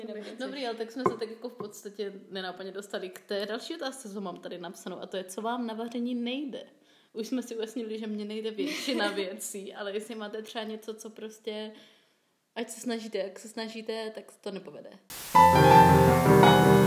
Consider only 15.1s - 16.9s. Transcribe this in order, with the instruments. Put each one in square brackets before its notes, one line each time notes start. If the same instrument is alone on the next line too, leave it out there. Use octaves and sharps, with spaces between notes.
[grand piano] F2 A5 B5
C3 D#3 G5
G#5
F2 G5 A5
C3 D#3
E2
C3 D#3 G3
E2 F#5 G#5
C3 D#3 G3